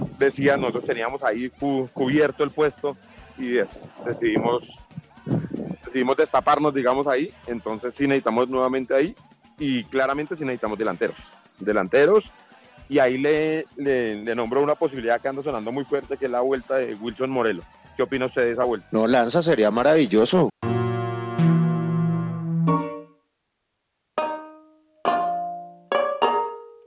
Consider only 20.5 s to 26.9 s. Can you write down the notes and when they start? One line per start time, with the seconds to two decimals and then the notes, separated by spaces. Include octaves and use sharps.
20.63 A#2 F#3
21.38 E3
22.67 D4 A#4 C#6
24.18 D#4
25.05 F3 D4 F4
25.92 C#5 D5
26.22 G#4 A#4 A#5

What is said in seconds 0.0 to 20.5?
decía, nosotros teníamos ahí cubierto el puesto y decidimos, decidimos destaparnos, digamos, ahí, entonces sí necesitamos nuevamente ahí y claramente sí necesitamos delanteros, delanteros y ahí le, le, nombro una posibilidad que anda sonando muy fuerte, que es la vuelta de Wilson Morelo. ¿Qué opina usted de esa vuelta? No, Lanza sería maravilloso.